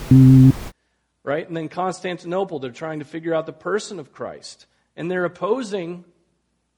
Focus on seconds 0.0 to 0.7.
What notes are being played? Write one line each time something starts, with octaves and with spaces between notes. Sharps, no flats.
C3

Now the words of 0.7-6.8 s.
Right? And then Constantinople, they're trying to figure out the person of Christ. And they're opposing